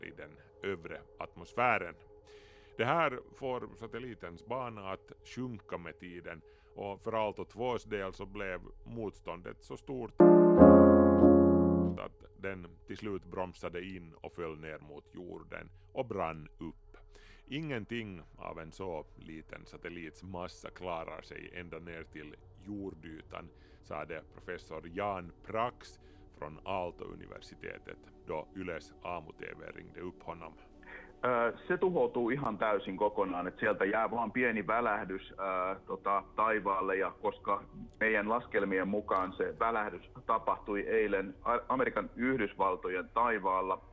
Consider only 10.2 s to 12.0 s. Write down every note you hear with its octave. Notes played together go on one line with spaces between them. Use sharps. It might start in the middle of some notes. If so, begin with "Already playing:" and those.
Already playing: F3 G#3 D4 F4
F2 F3 G#3 C#4
F2 F3 G#3 C#4